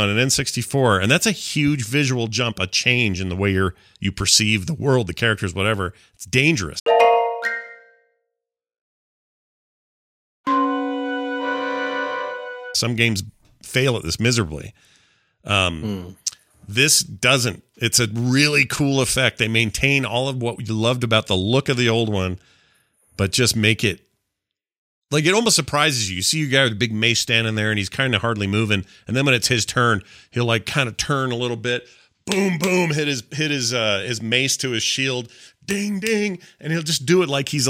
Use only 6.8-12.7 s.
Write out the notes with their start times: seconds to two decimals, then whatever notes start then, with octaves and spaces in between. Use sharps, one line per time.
6.86 A#4 D5 E5 F5 A5
7.00 A#4 C5 F5 A#5 C#6 C7
7.42 F6 G6 A#6 C7
10.47 C#4 B4 F#5 C6
11.41 C5 D5 B5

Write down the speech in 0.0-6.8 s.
on an N64, and that's a huge visual jump, a change in the way you're you perceive the world, the characters, whatever. It's dangerous.